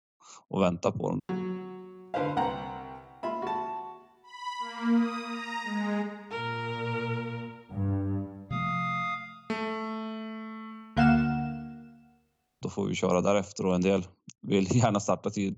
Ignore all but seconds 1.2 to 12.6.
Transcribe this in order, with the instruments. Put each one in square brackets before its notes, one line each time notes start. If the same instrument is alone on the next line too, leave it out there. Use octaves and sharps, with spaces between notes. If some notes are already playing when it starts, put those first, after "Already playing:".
[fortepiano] F#3
D3 B4 C5 F5
C2 F#5 G5 A#5
F4 E5 B5
F#4 A5
[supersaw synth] B5
A#3
D#6
A#5
G#3
[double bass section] A#2 [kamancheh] A#4
[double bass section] G2
[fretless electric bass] C3 F3 A3 [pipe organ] F5 D#6
[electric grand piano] A3
[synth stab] D2 A#3 F5 F#5 E7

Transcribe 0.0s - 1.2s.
och vänta på dem.